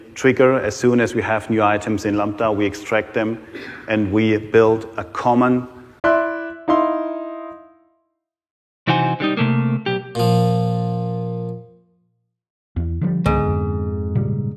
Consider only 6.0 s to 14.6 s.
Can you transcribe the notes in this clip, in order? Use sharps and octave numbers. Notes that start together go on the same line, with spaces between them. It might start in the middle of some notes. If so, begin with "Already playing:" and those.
E4 D5 E5 C6 F#6
D#4 E4 F5 C6
C3 E3 D#4 F#4 C5 G#5
D3 G3 D#4
C3 A3 A#3
B1 G4
A#2 F3
E2
D3 F3 G3
C#2 G#2 D3 B3
F2
A#2 C#3 G3